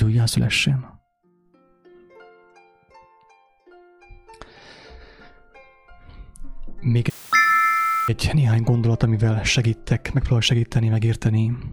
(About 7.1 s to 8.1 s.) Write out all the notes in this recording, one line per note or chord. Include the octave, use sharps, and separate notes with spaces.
E6 A6 C7 D7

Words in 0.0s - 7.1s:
újjászülessen. Még